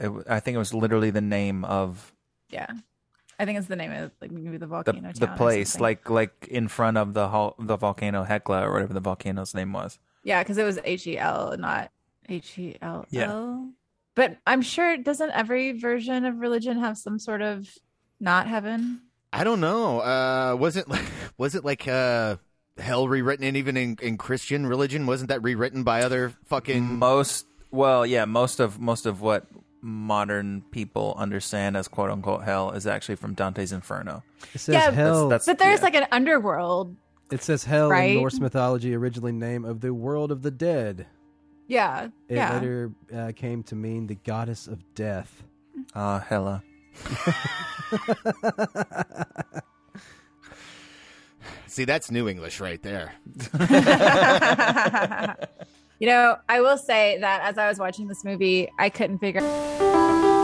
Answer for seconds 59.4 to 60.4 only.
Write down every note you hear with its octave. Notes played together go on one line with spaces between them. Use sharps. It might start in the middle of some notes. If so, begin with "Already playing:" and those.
Already playing: D4
G4
E4
E4
G4